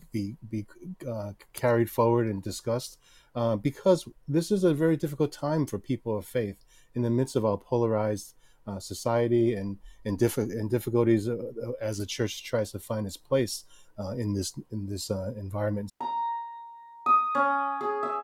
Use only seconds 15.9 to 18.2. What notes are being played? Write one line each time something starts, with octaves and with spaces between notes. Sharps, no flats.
A#5
D#6
C#4
G#4
E5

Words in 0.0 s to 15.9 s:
be be carried forward and discussed, because this is a very difficult time for people of faith in the midst of our polarized society and and, diff- and difficulties as the church tries to find its place in this in this uh, environment.